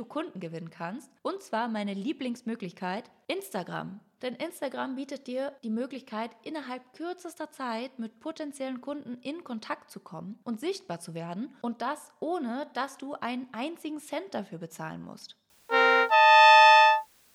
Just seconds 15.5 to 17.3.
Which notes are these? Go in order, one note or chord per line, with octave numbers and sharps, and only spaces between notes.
C4 A#4
D#5 A5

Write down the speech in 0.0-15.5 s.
Kunden gewinnen kannst. Und zwar meine Lieblingsmöglichkeit, Instagram. Denn Instagram bietet dir die Möglichkeit, innerhalb kürzester Zeit mit potenziellen Kunden in Kontakt zu kommen und sichtbar zu werden. Und das ohne, dass du einen einzigen Cent dafür bezahlen musst.